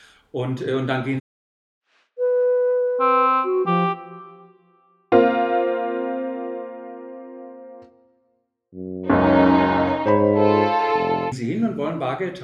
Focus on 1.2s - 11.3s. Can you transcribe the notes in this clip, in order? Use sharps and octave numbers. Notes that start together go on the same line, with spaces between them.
B4
C4
F#4
F3 G4
A#3 C4 F4 C5
F#2
F#1 C#2 C#4 D#4
G#2 C5 C#5 B5
F4 A4
F1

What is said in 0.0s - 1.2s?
Und, äh, und dann gehen